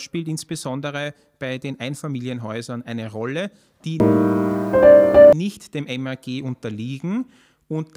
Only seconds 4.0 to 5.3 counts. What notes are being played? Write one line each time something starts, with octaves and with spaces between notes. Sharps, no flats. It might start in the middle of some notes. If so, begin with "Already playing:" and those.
Already playing: A2 G3 A#3 D#4
C5
D5
D5